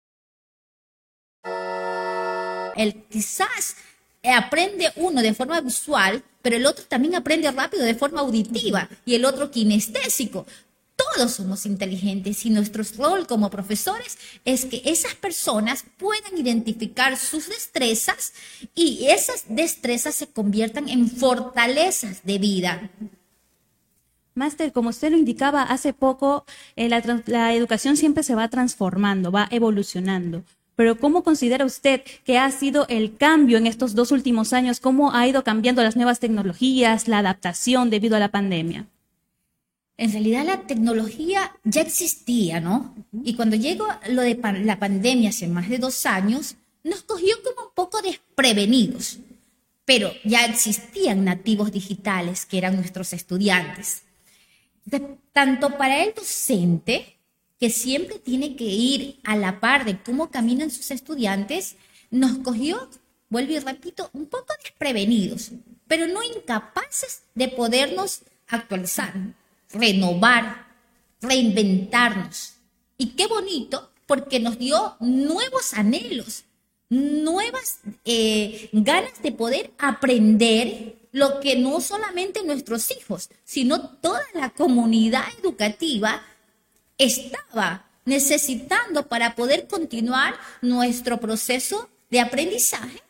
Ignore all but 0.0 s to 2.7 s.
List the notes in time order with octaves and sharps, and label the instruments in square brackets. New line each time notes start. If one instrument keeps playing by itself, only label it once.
[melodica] F#3 A#4 E5 A5